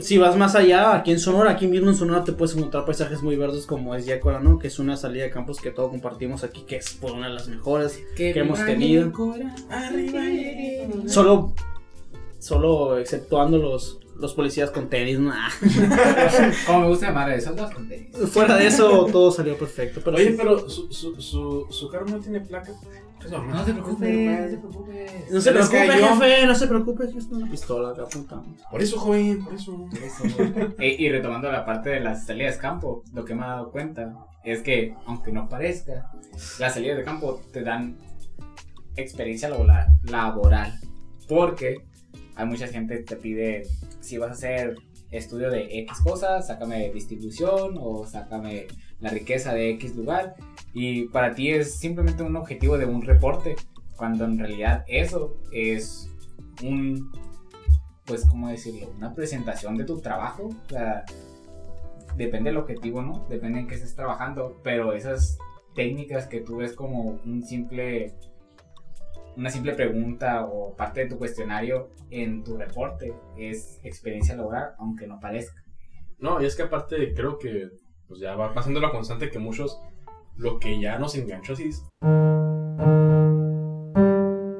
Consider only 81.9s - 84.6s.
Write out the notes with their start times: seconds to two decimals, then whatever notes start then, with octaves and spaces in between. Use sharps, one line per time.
82.03 D#3
82.80 D#3
83.96 G3